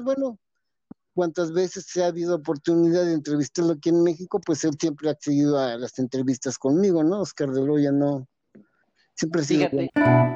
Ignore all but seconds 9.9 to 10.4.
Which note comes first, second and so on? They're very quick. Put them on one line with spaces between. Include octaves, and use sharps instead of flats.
D4 E4 B2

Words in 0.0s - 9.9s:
bueno, cuantas veces se ha habido oportunidad de entrevistarlo aquí en México, pues él siempre ha accedido a las entrevistas conmigo, ¿no? Oscar de Loya no. Siempre Fíjate,